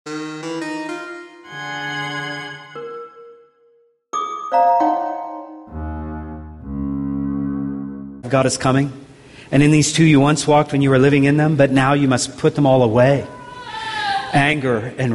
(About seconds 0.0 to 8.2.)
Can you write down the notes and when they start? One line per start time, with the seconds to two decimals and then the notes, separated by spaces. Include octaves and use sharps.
0.06 D#3
0.43 E3
0.61 D#4
0.89 F4
1.48 D3 D4 G#4 F#5 C6 G#6
2.75 A#4
4.13 G#4 D6 D#6
4.52 C5 D5 F5 A#5
4.80 D#4 C#5 D#5 F#5 G5 C6
5.69 D#2
6.62 C#2